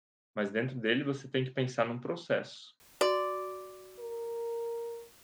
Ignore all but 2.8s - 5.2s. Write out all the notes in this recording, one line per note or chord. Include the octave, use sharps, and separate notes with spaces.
F#4 D5
A#4